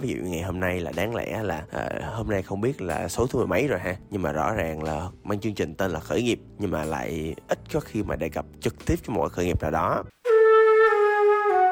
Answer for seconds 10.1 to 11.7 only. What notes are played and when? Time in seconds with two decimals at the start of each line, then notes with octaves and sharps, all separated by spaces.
10.25 B4
10.29 A4
10.87 G#4
11.49 F#4